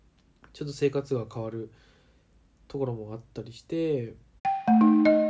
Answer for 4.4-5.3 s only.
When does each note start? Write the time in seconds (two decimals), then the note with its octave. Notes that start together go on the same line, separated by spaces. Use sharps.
4.45 G5
4.68 A3
4.81 D#4
5.05 D#5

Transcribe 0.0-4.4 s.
ちょっと生活が変わるところもあったりして、